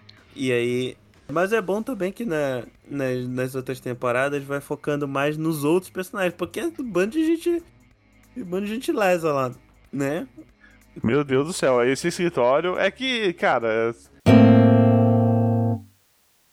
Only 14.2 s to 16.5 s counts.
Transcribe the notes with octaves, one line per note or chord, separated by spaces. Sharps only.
A2 A#3 C4